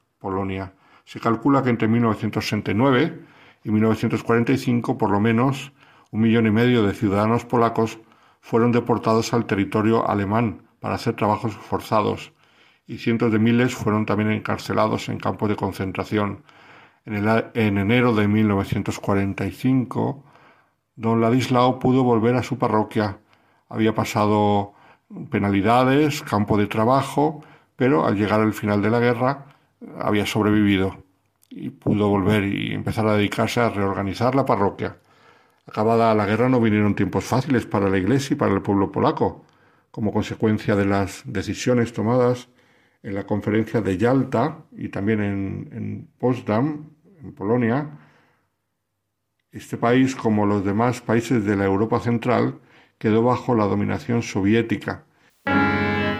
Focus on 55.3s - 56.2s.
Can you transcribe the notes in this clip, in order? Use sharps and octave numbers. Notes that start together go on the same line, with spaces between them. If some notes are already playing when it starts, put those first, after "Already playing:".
E2 G2 D3 G#3 C#4 E4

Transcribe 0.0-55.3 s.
Polonia. Se calcula que entre 1969 y 1945 por lo menos un millón y medio de ciudadanos polacos fueron deportados al territorio alemán para hacer trabajos forzados y cientos de miles fueron también encarcelados en campos de concentración. En, en enero de 1945, don Ladislao pudo volver a su parroquia. Había pasado penalidades, campo de trabajo pero al llegar al final de la guerra había sobrevivido y pudo volver y empezar a dedicarse a reorganizar la parroquia. Acabada la guerra no vinieron tiempos fáciles para la Iglesia y para el pueblo polaco, como consecuencia de las decisiones tomadas en la conferencia de Yalta y también en, en Potsdam, en Polonia. Este país, como los demás países de la Europa central, quedó bajo la dominación soviética